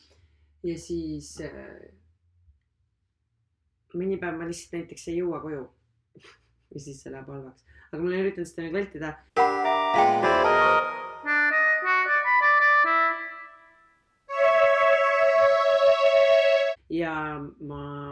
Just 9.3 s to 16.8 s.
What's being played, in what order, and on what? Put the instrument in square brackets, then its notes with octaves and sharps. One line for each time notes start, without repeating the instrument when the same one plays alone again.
[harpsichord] D4 G4 [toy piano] A#4 F#5 B5
[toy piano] E5 [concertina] A#5 D6
[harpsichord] A#2 G#3 B3 [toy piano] F5 G5
[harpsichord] E2 E3 F#3 [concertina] E4 C5 D5 [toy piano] F#4
[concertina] A#4 D#5 [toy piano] A5
[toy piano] C5 C#6
[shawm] D4
D#5
F#4
D5
B5
D5
D5
E4
[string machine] C#5 E5